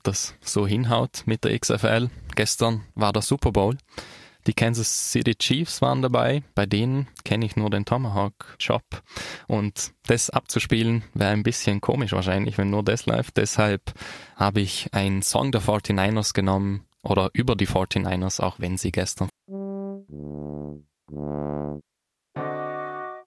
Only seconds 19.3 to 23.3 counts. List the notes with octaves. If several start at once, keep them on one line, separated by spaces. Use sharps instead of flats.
G3
D2
D2
D3 C4 F#4 D#5 D6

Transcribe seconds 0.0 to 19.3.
das so hinhaut mit der XFL. Gestern war der Super Bowl. Die Kansas City Chiefs waren dabei. Bei denen kenne ich nur den Tomahawk Shop. Und das abzuspielen wäre ein bisschen komisch wahrscheinlich, wenn nur das läuft. Deshalb habe ich einen Song der 49ers genommen oder über die 49ers, auch wenn sie gestern